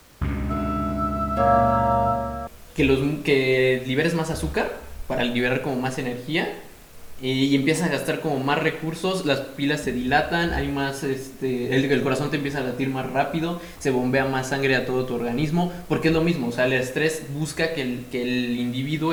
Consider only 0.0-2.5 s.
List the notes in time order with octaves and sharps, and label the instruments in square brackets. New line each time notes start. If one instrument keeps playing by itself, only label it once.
[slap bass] C#2 G2 B2
[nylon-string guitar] D3 [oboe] E5
[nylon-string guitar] A#2 C#5 [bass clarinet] A#3